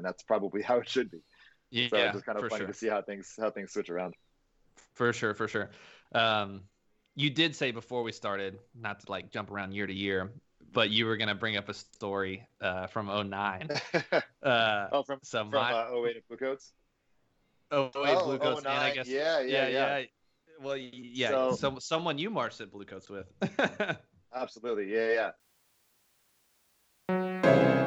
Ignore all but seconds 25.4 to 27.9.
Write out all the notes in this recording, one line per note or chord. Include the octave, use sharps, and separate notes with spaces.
F#3
C2 C#3 E3 C5 C#5 E5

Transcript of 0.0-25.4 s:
that's probably how it should be. yeah, So it's just kind of funny sure. to see how things how things switch around. For sure, for sure. Um, you did say before we started, not to like jump around year to year, but you were gonna bring up a story uh, from 09. Uh, oh, from so from my uh, 08 at Bluecoats. oh, oh, Bluecoats, and I guess yeah, yeah, yeah. Well, yeah, So- some someone you marched at Bluecoats with. Absolutely, yeah, yeah.